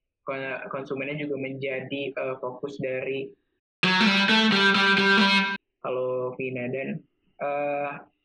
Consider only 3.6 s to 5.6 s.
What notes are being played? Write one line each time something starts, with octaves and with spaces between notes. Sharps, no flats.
F#3
A3
G3
A3
G3
G3
G3
A3
G3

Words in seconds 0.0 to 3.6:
konsumennya juga menjadi uh, fokus dari